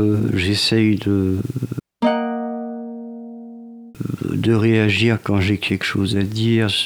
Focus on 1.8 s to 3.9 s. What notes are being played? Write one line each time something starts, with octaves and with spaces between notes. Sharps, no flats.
A#3 D#5 F#5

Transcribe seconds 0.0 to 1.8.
j'essaye de,